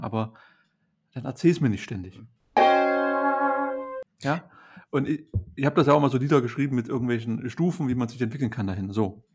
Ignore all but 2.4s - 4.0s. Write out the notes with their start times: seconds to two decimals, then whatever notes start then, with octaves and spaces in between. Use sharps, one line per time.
2.57 C#4 F#4 C5 D#5 G5 G#5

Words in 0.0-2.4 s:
aber dann erzähl es mir nicht ständig.